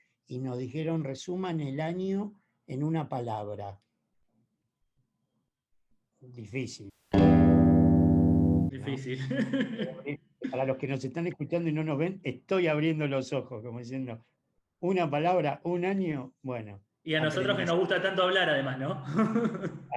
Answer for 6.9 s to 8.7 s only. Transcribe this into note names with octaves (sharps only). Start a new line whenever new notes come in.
E2 G2